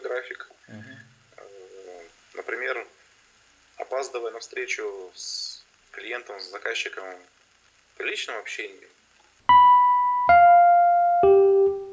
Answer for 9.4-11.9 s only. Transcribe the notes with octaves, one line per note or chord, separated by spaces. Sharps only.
B5
F5
G4